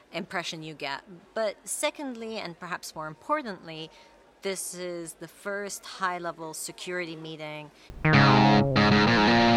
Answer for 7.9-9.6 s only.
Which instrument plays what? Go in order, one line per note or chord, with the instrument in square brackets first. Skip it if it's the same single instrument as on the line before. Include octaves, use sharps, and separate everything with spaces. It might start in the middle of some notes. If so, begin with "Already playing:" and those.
[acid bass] D#3
[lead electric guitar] G#2 [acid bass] C#3
[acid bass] C3
C#3
C3
[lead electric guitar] G#2 [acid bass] C#3
[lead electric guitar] G#2
[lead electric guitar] A#2 [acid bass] F3
[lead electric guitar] G#2
A#2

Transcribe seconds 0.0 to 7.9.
impression you get. But secondly, and perhaps more importantly, this is the first high level security meeting